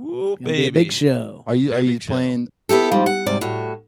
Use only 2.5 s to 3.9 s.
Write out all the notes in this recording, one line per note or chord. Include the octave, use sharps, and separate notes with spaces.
B3 E4 G4 A4
G#2 F3 G3
F#5
G#2 C3 G3 D5
A2 F#4